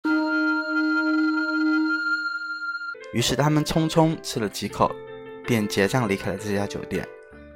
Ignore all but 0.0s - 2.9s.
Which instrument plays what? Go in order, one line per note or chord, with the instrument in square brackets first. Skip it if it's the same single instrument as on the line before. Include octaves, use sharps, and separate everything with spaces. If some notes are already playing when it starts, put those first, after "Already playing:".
[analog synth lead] D#4 [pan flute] F6